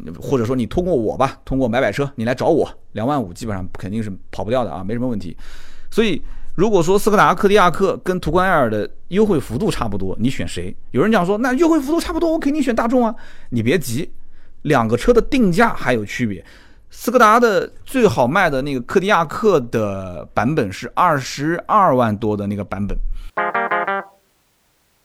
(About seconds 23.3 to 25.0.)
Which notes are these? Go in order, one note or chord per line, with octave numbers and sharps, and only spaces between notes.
F3 G#3
G3 A#3
F3 G#3
G3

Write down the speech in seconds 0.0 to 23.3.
或者说你通过我吧，通过买买车，你来找我，两万五基本上肯定是跑不掉的啊，没什么问题。所以 如果说斯柯达柯迪亚克跟途观 L 的优惠幅度差不多，你选谁？有人讲说那优惠幅度差不多，我肯定选大众啊。你别急，两个车的定价还有区别。斯柯达的最好卖的那个柯迪亚克的版本是二十二万多的那个版本，